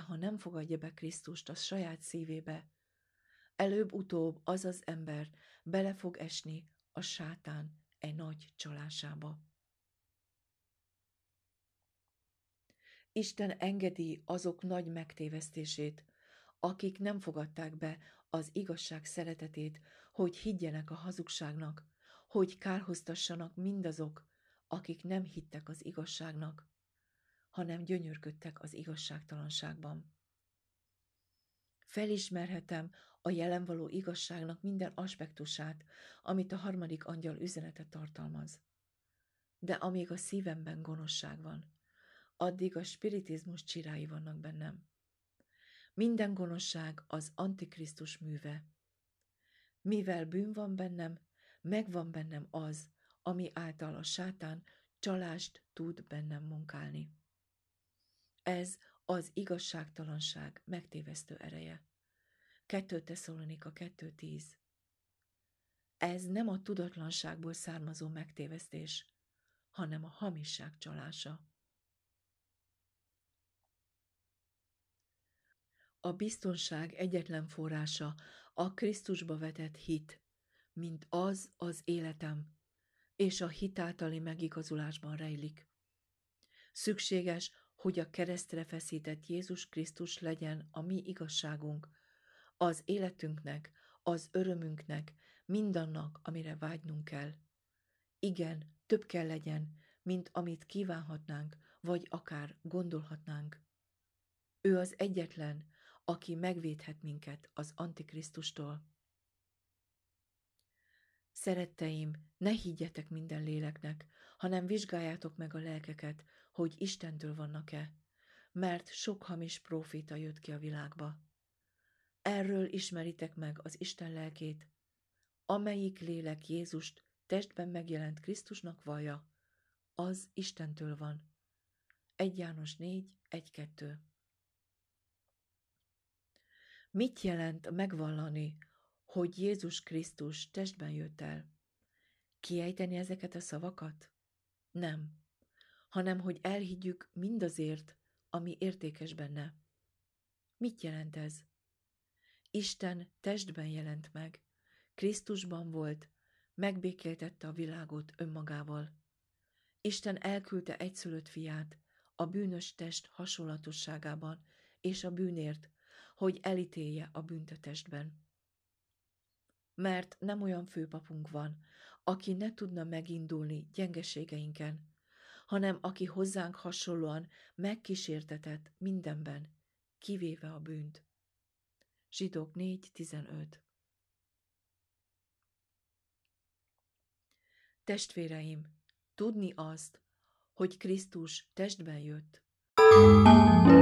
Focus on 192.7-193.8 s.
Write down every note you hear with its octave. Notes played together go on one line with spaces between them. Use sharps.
A4 B5 E6
G2 G#3 D6 D#6
D#2 G#3
A#3 G#5 A5
F3
C#4 E4 B4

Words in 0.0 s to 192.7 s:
ha nem fogadja be Krisztust a saját szívébe, előbb-utóbb az az ember bele fog esni a sátán egy nagy csalásába. Isten engedi azok nagy megtévesztését, akik nem fogadták be az igazság szeretetét, hogy higgyenek a hazugságnak, hogy kárhoztassanak mindazok, akik nem hittek az igazságnak, hanem gyönyörködtek az igazságtalanságban. Felismerhetem a jelen való igazságnak minden aspektusát, amit a harmadik angyal üzenete tartalmaz. De amíg a szívemben gonoszság van, addig a spiritizmus csirái vannak bennem. Minden gonoszság az Antikrisztus műve. Mivel bűn van bennem, megvan bennem az, ami által a sátán csalást tud bennem munkálni. Ez az igazságtalanság megtévesztő ereje. 2 Tesszalonika 2.10 Ez nem a tudatlanságból származó megtévesztés, hanem a hamisság csalása. A biztonság egyetlen forrása a Krisztusba vetett hit, mint az az életem, és a hitáltali megigazulásban rejlik. Szükséges, hogy a keresztre feszített Jézus Krisztus legyen a mi igazságunk, az életünknek, az örömünknek, mindannak, amire vágynunk kell. Igen, több kell legyen, mint amit kívánhatnánk, vagy akár gondolhatnánk. Ő az egyetlen, aki megvédhet minket az Antikrisztustól. Szeretteim, ne higgyetek minden léleknek, hanem vizsgáljátok meg a lelkeket, hogy Istentől vannak-e, mert sok hamis próféta jött ki a világba. Erről ismeritek meg az Isten lelkét, amelyik lélek Jézust testben megjelent Krisztusnak vallja, az Istentől van. 1 János 4, 1-2 Mit jelent megvallani, hogy Jézus Krisztus testben jött el? Kiejteni ezeket a szavakat? Nem, hanem hogy elhiggyük mindazért, ami értékes benne. Mit jelent ez? Isten testben jelent meg, Krisztusban volt, megbékéltette a világot önmagával. Isten elküldte egyszülött fiát a bűnös test hasonlatosságában és a bűnért, hogy elítélje a bűnt testben. Mert nem olyan főpapunk van, aki ne tudna megindulni gyengeségeinken, hanem aki hozzánk hasonlóan megkísértetett mindenben, kivéve a bűnt. Zsidók 4.15 Testvéreim, tudni azt, hogy Krisztus testben jött,